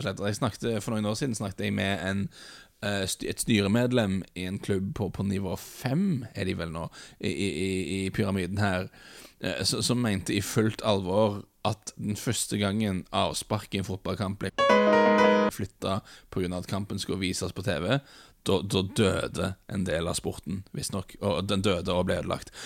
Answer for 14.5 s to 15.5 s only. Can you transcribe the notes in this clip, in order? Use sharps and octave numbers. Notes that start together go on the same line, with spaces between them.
C#5
G#3 B4
D#4
A#4
G#3
B4
G#3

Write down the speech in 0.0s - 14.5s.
og slett. Jeg snakket, For noen år siden snakket jeg med en Eh, et styremedlem i en klubb på, på nivå fem, er de vel nå, i, i, i pyramiden her, eh, som mente i fullt alvor at den første gangen avspark i en fotballkamp ble